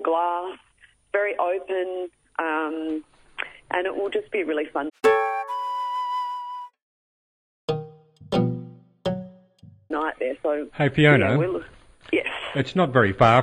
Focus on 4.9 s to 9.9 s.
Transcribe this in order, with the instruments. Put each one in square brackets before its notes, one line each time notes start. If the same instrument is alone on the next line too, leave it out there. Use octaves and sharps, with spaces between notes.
[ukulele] A4 C#5 [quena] G5
[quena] B5
[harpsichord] D#3
B2 F3 G3
F#3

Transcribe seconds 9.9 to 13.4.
night there. So Hey, Fiona. yeah, we'll, yes. It's not very far